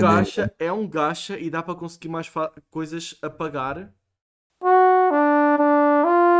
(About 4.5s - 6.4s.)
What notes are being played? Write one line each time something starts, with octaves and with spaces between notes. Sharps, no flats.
F#4
D4
D4
F4